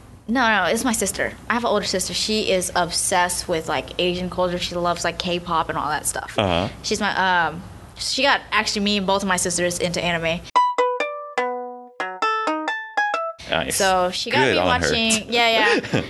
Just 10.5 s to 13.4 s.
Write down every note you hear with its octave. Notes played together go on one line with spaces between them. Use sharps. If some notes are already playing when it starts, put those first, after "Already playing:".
B5
B4
D5
B3
F#3
A4
D#4
A5
G#5
E5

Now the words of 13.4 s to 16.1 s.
Nice. So she got Good me on her. watching. Yeah, yeah.